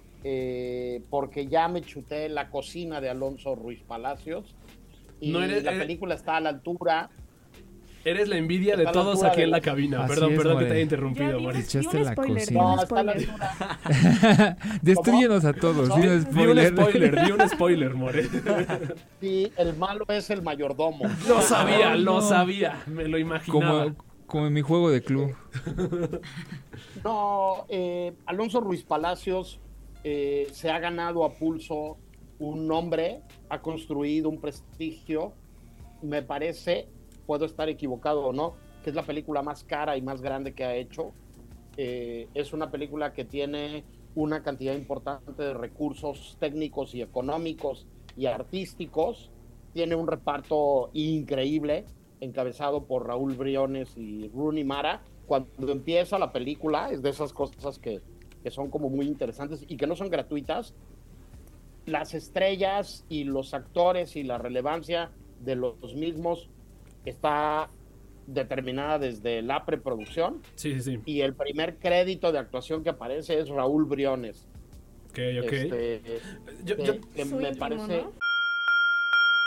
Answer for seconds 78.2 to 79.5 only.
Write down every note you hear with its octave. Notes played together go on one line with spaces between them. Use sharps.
F6
F6
F6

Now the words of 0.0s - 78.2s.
eh, porque ya me chuté la cocina de Alonso Ruiz Palacios. Y No eres- la eres- película está a la altura. Eres la envidia de Está todos aquí de en la cabina. Así perdón, es, perdón que te haya Ya interrumpido, Echaste un la spoiler, cocina. No, está a la altura. Destruyenos a todos. Di un Di un spoiler. spoiler, di un spoiler, More. Sí, el malo es el mayordomo. Lo sabía, No, lo no. sabía. Me lo imaginaba. como, como en mi juego de club. No, eh, Alonso Ruiz Palacios eh, se ha ganado a pulso un nombre, ha construido un prestigio. Me parece, puedo estar equivocado o no, que es la película más cara y más grande que ha hecho. eh, es una película que tiene una cantidad importante de recursos técnicos y económicos y artísticos. Tiene un reparto increíble, encabezado por Raúl Briones y Rooney Mara. Cuando empieza la película, es de esas cosas que, que son como muy interesantes y que no son gratuitas. Las estrellas y los actores y la relevancia de los mismos está determinada desde la preproducción. Sí, sí, sí. Y el primer crédito de actuación que aparece es Raúl Briones. Ok, ok. Este, Yo- que- yo- que me parece ¿no?